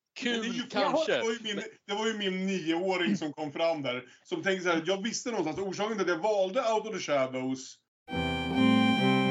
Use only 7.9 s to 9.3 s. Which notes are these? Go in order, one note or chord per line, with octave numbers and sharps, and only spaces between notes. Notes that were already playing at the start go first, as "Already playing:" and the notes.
E2 C3 E3 G5
A2 G3 C4 G5
C3 G3 C4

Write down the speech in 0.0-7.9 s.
Det, kul ju, kanske. det, var ju min, det var ju min nioåring som kom fram där. Som tänkte så här, jag visste någonstans, orsaken till att jag valde Out of the Shadows